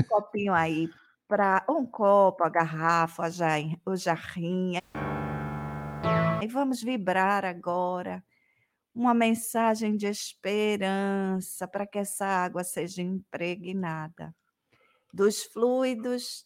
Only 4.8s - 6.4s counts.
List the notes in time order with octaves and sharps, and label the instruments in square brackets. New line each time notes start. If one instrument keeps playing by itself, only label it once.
[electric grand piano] D2 G2 [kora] D#3 C#5 G5
[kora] A2 A3 [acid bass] E3 [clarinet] E5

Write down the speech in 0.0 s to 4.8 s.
um copinho aí para um copo, a garrafa, o jarrinho.